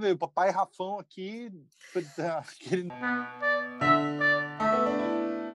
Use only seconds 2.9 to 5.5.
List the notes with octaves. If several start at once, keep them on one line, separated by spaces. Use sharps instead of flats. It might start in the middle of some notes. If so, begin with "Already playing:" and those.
Already playing: B2
B3
D5
D3 E5
D5
A3 E5
B3
D4
E4